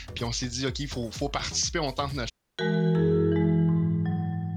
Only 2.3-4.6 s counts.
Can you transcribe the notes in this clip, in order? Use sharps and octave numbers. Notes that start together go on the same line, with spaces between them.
E3 G#3 F#4 A#4
F#2 E4 G#4
E3 G#3
G#2
F#3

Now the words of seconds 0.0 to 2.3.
Puis on s'est dit, OK, il faut, faut participer, on tente notre